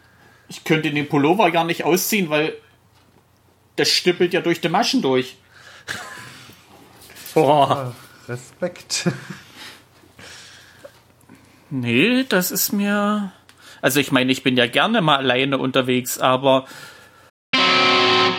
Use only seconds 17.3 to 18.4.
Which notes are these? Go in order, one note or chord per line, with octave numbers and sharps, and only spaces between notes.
F#3 C4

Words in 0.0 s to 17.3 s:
Ich könnte den Pullover gar nicht ausziehen, weil das stippelt ja durch die Maschen durch. Boah. Respekt. Nee, das ist mir. Also ich meine, ich bin ja gerne mal alleine unterwegs, aber